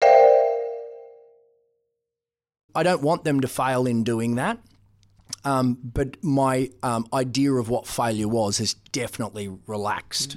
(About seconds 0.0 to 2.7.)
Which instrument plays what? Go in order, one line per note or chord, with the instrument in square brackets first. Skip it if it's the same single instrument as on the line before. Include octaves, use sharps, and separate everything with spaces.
[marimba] A#4 C5 D5 E5 F5 G5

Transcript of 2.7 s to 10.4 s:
I don't want them to fail in doing that. Um, but my um, idea of what failure was has definitely relaxed.